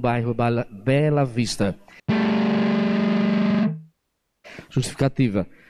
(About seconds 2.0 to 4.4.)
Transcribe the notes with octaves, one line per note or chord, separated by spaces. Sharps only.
G3 A3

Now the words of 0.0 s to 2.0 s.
bairro Bela Vista.